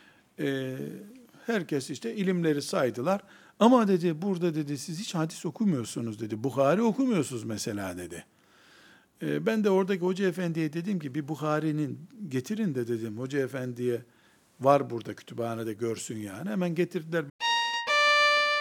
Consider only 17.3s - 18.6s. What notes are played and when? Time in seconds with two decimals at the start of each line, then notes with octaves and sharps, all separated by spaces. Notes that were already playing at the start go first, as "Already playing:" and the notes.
17.41 A#5
17.88 D5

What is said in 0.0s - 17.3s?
Ee, herkes işte ilimleri saydılar. Ama dedi burada dedi siz hiç hadis okumuyorsunuz dedi. Bukhari okumuyorsunuz mesela dedi. Ee, ben de oradaki hoca efendiye dedim ki bir Bukhari'nin getirin de dedim hoca efendiye var burada kütüphanede görsün yani. Hemen getirdiler